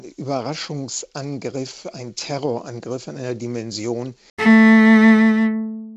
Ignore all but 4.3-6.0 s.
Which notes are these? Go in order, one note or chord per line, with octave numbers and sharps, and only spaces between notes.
A3